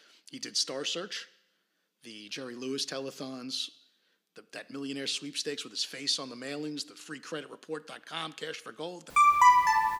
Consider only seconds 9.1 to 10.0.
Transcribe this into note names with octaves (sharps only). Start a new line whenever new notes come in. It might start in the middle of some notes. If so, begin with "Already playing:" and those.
D6
B5
A5